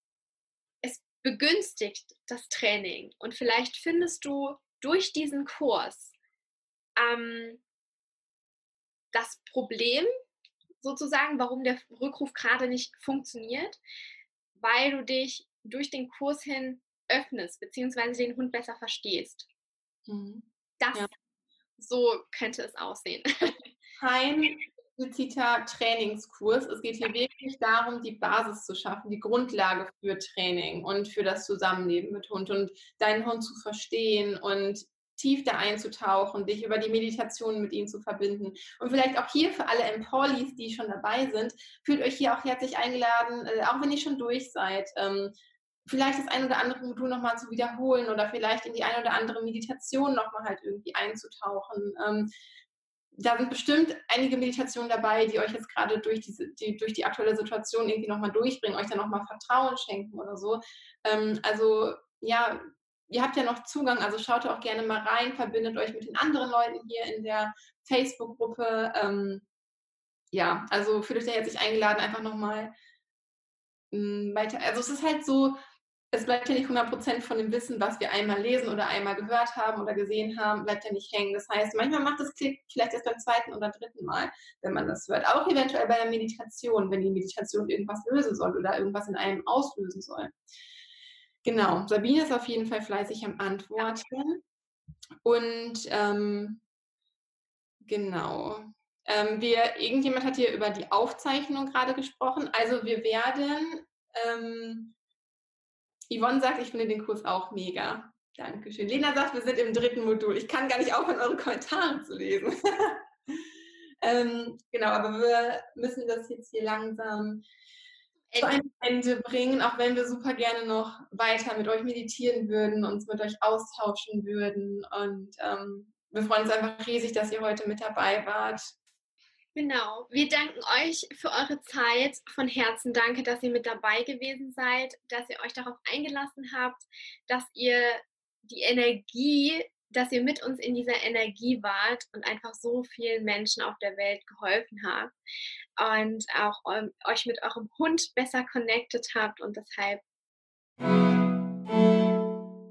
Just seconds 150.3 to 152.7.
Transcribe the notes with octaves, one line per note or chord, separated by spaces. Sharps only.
C#3 F#3 B3 E4 G#4
F#3 A3 E4 A4